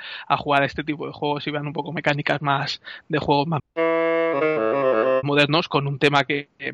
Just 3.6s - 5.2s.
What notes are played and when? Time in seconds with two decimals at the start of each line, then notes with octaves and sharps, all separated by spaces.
3.77 E3
4.33 C#3
4.41 D#3
4.58 A2
4.73 C#3
4.83 C3
4.93 A2
5.03 C3